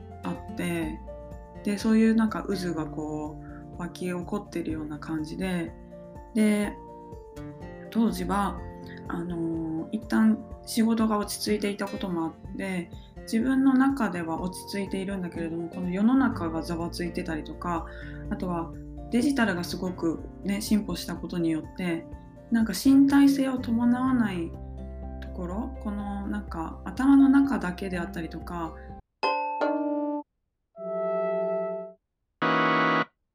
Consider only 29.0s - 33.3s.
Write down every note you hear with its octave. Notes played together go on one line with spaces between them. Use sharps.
D4 C5 A5
D#3 D4 D5
F3 F#3 G4 A4 E5
E3 A#3 C#4 D#4 F#4 B4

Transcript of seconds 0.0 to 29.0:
あってでそういうなんか渦がこう湧き起こってるような感じでで当時はあの一旦仕事が落ち着いていたこともあって自分の中では落ち着いているんだけれどもこの世の中がざわついてたりとかあとはデジタルがすごくね進歩したことによってなんか身体性を伴わないところこのなんか頭の中だけであったりとか